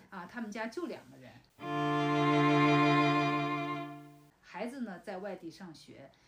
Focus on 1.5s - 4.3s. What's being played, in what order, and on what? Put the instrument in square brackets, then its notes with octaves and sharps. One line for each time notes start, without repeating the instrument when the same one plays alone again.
[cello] D3 F4